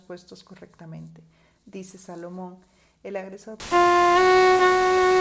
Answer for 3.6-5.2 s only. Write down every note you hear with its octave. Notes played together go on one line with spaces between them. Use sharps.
F4
F#4
F#4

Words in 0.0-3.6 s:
puestos correctamente. Dice Salomón, el agresor